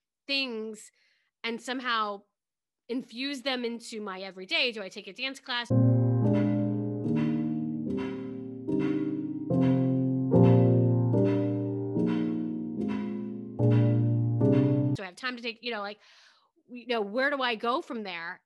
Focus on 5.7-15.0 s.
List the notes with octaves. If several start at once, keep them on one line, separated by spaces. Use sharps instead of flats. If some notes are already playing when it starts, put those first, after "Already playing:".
Already playing: A#2 G3 C4
G#3 D4 G#4
D#3 A#3 D4 G#4
G3 C4 G4
D3 G3 C4 D#4 G4
C3 F3 C4
A#2 F3 C4 G4 A#4
G3 D4 G4 A#4
F3 A#3 D#4 G#4
G#3 C4 F4
A#2 G#3 D4 G#4
C3 G3 D4 G#4